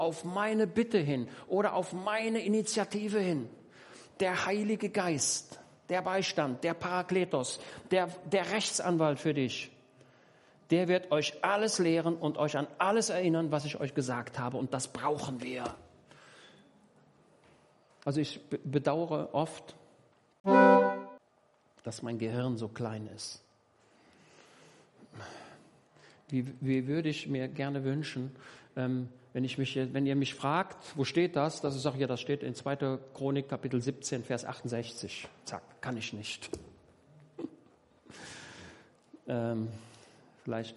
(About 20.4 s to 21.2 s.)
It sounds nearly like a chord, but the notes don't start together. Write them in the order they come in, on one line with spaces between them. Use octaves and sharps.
G3 C4 B4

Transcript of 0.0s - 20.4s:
auf meine Bitte hin oder auf meine Initiative hin, der Heilige Geist, der Beistand, der Parakletos, der, der Rechtsanwalt für dich, der wird euch alles lehren und euch an alles erinnern, was ich euch gesagt habe. Und das brauchen wir. Also ich bedauere oft,